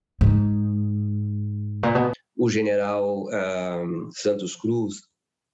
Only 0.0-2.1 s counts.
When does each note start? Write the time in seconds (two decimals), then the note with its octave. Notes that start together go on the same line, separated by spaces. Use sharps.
0.21 G#2
1.83 A#2
1.95 B2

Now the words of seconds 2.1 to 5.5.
o general um, Santos Cruz,